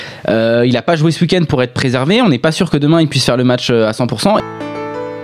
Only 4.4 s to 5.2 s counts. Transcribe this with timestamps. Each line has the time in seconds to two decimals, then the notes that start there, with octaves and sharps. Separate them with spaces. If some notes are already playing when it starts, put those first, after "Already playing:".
Already playing: A2 E3 A4
4.60 D4
4.75 A4
4.94 B4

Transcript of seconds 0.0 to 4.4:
Euh, il a pas joué ce week-end pour être préservé. On n'est pas sûr que demain il puisse faire le match euh, à 100%.